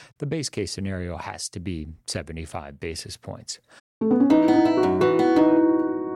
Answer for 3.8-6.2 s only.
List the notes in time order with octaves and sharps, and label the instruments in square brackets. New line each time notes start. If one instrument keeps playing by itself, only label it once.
[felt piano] A3
B3
C#4
[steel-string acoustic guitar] E3 [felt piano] D#4
[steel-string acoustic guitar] B3
[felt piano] D#4
[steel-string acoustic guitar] E4
[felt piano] F#4
[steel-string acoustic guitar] F#2
[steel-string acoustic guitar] E3 [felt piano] F#4
[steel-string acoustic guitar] B3
[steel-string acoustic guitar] E3 [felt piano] D#4